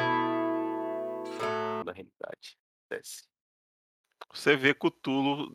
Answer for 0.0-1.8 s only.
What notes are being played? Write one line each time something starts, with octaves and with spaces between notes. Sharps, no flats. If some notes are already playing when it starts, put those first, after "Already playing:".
Already playing: B2 A3 E4
A2 F#3 A3